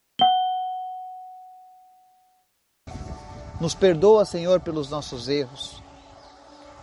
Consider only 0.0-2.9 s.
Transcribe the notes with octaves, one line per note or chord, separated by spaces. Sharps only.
F#5 G7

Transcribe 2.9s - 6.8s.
Nos perdoa, Senhor, pelos nossos erros.